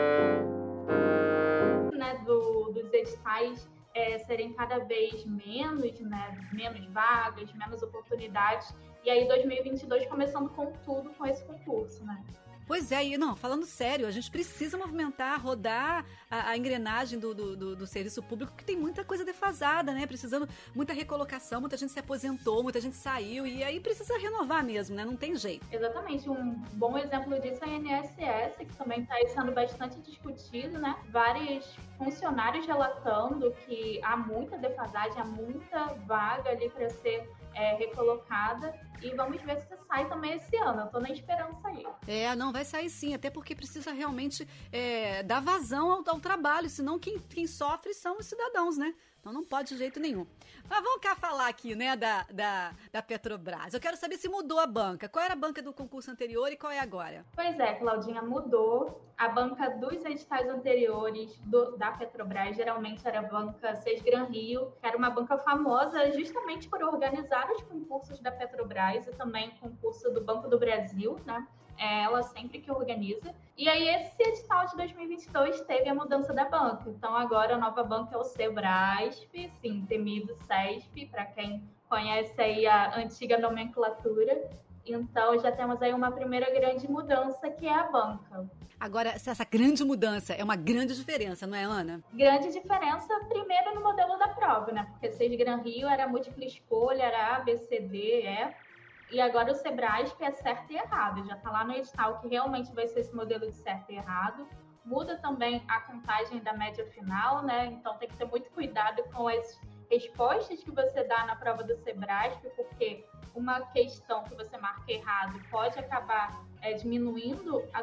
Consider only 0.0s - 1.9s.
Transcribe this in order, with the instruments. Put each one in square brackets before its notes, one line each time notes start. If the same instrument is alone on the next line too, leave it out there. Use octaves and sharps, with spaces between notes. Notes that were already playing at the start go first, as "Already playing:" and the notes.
Already playing: [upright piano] G2 F3 G#3 C4 [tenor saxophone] D3
[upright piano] G2 F3 G#3 C4
[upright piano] G2 F3 G#3 C4 [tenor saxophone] D#3
[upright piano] G2 F3 G#3 C4